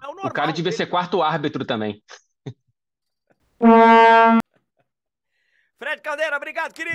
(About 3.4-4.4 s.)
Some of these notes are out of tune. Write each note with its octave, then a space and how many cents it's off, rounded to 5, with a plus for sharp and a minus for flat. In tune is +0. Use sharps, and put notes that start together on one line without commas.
A#3 -40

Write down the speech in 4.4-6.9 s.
Fred Caldeira, obrigado, querido.